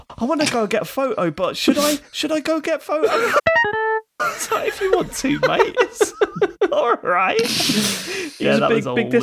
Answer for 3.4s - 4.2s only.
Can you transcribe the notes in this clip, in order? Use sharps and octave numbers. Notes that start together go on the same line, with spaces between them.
E5
A#5
G#4
A4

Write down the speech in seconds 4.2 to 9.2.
Like, if you want to, mate. It's all right. He's was a big, all big weird.